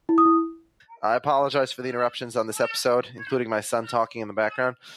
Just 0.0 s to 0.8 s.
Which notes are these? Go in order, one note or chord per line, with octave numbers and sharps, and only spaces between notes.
E4
D#6
E4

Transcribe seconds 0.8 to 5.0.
I apologize for the interruptions on this episode, including my son talking in the background.